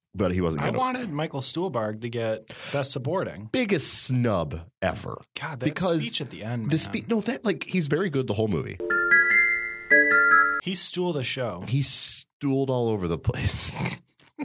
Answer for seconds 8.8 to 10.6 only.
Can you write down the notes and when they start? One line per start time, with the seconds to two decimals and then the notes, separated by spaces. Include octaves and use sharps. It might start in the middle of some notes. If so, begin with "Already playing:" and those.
Already playing: F4 A4 D5
8.90 F6 A6
9.11 G#6 B6
9.30 A6 C7
9.90 D4 A4 D5 G#6 B6
10.11 F6 A6
10.31 E6 G#6